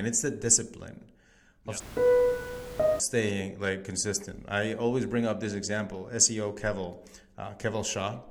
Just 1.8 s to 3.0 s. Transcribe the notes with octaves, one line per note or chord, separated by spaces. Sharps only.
B4
D#5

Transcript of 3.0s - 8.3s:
staying like consistent. I always bring up this example: SEO Keval, uh, Keval Shah.